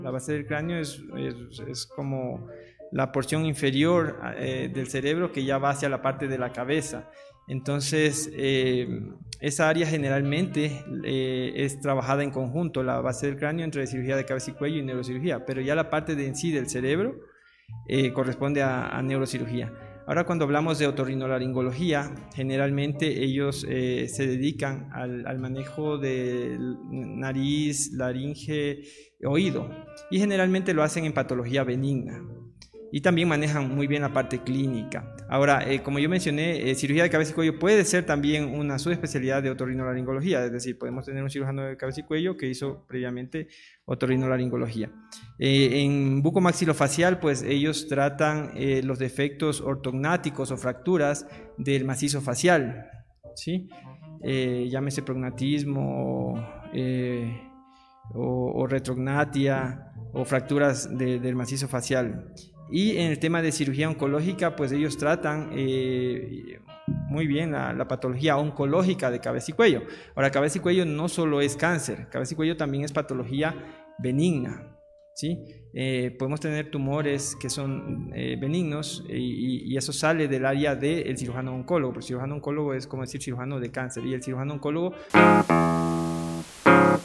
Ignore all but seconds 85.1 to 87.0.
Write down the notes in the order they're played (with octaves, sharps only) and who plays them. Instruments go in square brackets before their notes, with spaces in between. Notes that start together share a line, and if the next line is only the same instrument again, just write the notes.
[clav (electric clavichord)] G#2 F3 G#3
E2
G#2 C#3 F3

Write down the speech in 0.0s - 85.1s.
La base del cráneo es, es, como la porción inferior eh, del cerebro que ya va hacia la parte de la cabeza. Entonces, eh, esa área generalmente eh, es trabajada en conjunto, la base del cráneo entre cirugía de cabeza y cuello y neurocirugía, pero ya la parte de en sí del cerebro corresponde a, a neurocirugía. Ahora cuando hablamos de otorrinolaringología, generalmente ellos eh, se dedican al, manejo de nariz, laringe, oído y generalmente lo hacen en patología benigna y también manejan muy bien la parte clínica. Ahora, eh, como yo mencioné, eh, cirugía de cabeza y cuello puede ser también una subespecialidad de otorrinolaringología, es decir, podemos tener un cirujano de cabeza y cuello que hizo previamente otorrinolaringología. Eh, en bucomaxilofacial, pues ellos tratan los defectos ortognáticos o fracturas del macizo facial, ¿sí? llámese prognatismo o, retrognatia o fracturas del macizo facial. Y en el tema de cirugía oncológica, pues ellos tratan eh, muy bien la, patología oncológica de cabeza y cuello. Ahora, cabeza y cuello no solo es cáncer, cabeza y cuello también es patología benigna. ¿sí? Eh, podemos tener tumores que son eh, benignos y, eso sale del área del cirujano oncólogo, porque el cirujano oncólogo es como decir cirujano de cáncer y el cirujano oncólogo,